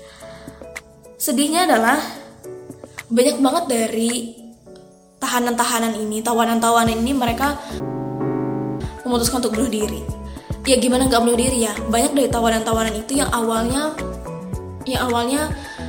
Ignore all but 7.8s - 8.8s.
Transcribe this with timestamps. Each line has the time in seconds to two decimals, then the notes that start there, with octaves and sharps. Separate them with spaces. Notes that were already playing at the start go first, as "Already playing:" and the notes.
Already playing: C3 D#3 G#3 C#4 F#4
8.20 C3 D#3 G#3 C#4 F#4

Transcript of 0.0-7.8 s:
sedihnya adalah banyak banget dari tahanan-tahanan ini, tawanan-tawanan ini mereka